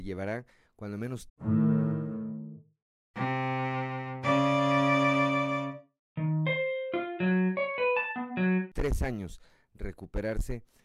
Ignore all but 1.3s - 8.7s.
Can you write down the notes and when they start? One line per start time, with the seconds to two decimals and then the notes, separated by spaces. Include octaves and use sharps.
1.40 A2 D#3
3.15 C3
4.23 C#3 D5
6.17 D#3
6.47 C5
6.94 F4
7.20 F#3
7.57 C#5
7.78 B4
7.97 A5
8.16 B3
8.37 F#3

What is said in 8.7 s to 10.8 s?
tres años recuperarse